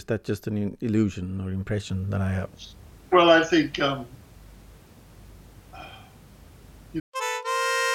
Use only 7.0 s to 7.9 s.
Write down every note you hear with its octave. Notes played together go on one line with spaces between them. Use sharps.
C5
A4 B4
A#4 C5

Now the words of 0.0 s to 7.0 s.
that just an illusion or impression that I have? Well, I think um, you